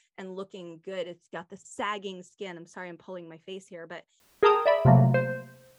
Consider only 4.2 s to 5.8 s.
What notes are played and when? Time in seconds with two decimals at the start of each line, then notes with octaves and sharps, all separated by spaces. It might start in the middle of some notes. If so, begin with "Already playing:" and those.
4.43 G#4 A#4 G5 A5 A#5 D#6
4.66 D5 E5 B5
4.85 C3 F3 F#3 A3 A#3
5.14 C5